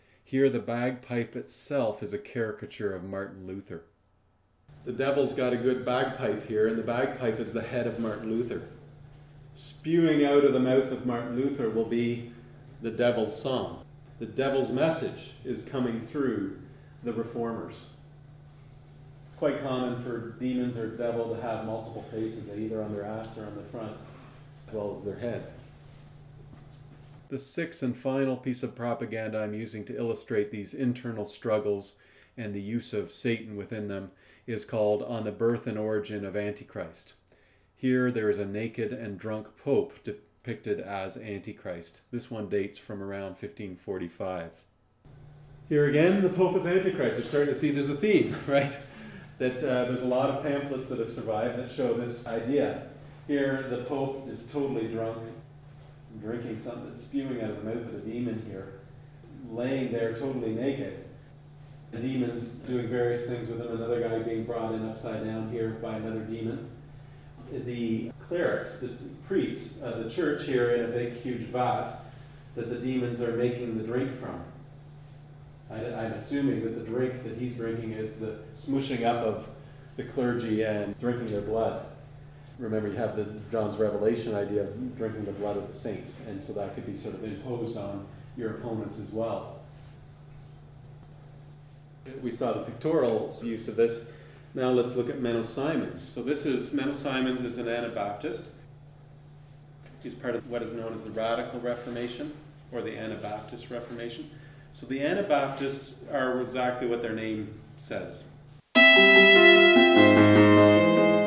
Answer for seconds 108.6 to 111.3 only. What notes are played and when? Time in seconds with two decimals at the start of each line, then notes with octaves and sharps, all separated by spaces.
108.76 C4 E5
108.96 G3
109.16 G3
109.35 F4
109.56 F4
109.76 C4
109.96 G#2 C5
110.16 G#2
110.35 G#2
110.56 G#3
110.77 E3
110.96 G#3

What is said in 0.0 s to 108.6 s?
Here, the bagpipe itself is a caricature of Martin Luther the devil's got a good bagpipe here, and the bagpipe is the head of Martin Luther. Spewing out of the mouth of Martin Luther will be the devil's song. The devil's message is coming through the reformers. It's quite common for demons or devil to have multiple faces, either on their ass or on the front, as well as their head. The sixth and final piece of propaganda I'm using to illustrate these internal struggles and the use of Satan within them is called On the Birth and Origin of Antichrist. Here there is a naked and drunk pope depicted as Antichrist. This one dates from around 1545. Here again, the pope is Antichrist. You're starting to see there's a theme, right? That uh, there's a lot of pamphlets that have survived that show this idea. Here, the pope is totally drunk, drinking something, spewing out of the mouth of a demon here, laying there totally naked The demons doing various things with him, another guy being brought in upside down here by another demon. The clerics, the priests of the church here in a big, huge vat that the demons are making the drink from. I, am assuming that the drink that he's drinking is the smushing up of the clergy and drinking their blood. Remember, you have the John's Revelation idea of drinking the blood of the saints, and so that could be sort of imposed on your opponents as well. We saw the pictorial use of this. Now let's look at Menno Simons. So this is Menno Simons is an Anabaptist. He's part of what is known as the Radical Reformation or the Anabaptist Reformation. So the Anabaptists are exactly what their name says.